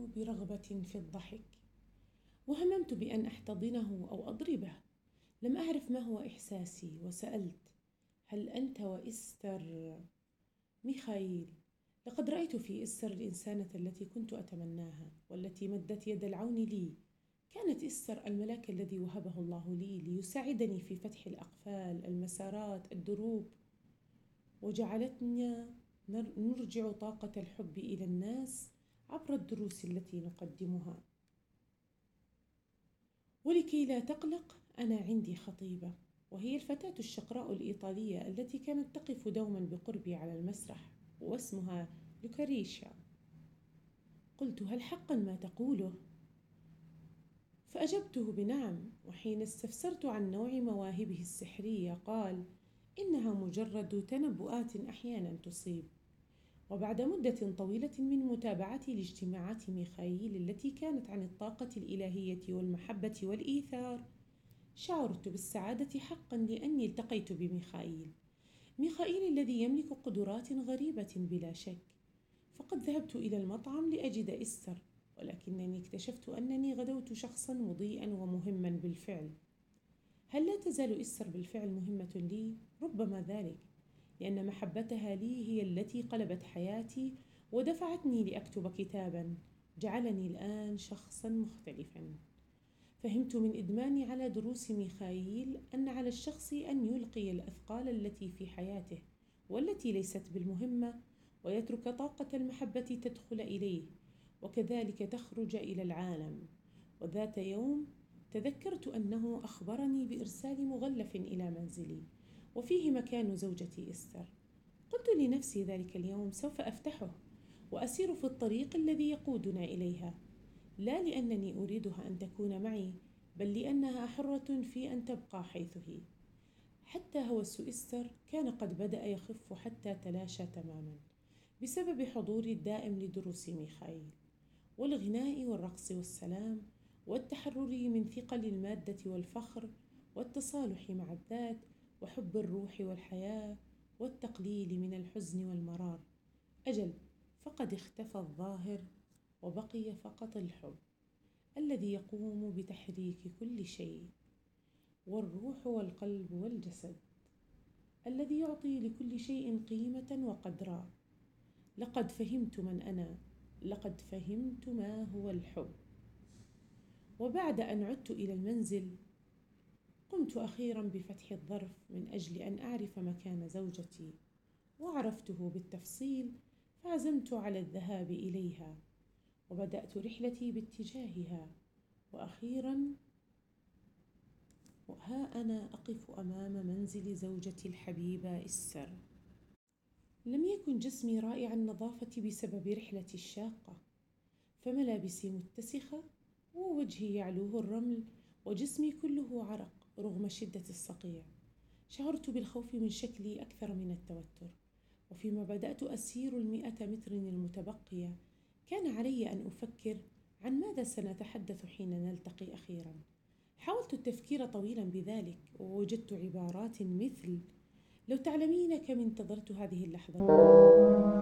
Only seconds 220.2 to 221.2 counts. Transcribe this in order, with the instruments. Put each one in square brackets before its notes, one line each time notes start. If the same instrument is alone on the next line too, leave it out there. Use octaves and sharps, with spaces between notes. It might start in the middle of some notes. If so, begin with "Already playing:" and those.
Already playing: [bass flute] G3
[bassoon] D#3
E3
[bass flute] G#3